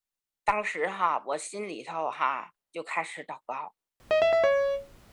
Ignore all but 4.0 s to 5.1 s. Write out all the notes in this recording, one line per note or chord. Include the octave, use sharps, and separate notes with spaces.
D#5
E5
E5
C#5